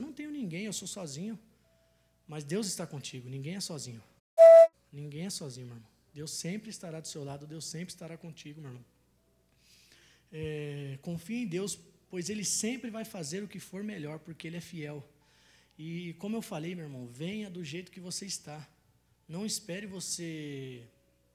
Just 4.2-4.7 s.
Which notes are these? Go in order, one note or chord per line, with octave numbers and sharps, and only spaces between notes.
E5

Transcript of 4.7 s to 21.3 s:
Ninguém é sozinho, meu irmão. Deus sempre estará do seu lado, Deus sempre estará contigo, meu irmão. É, confie em Deus, pois Ele sempre vai fazer o que for melhor, porque Ele é fiel. E como eu falei, meu irmão, venha do jeito que você está. Não espere você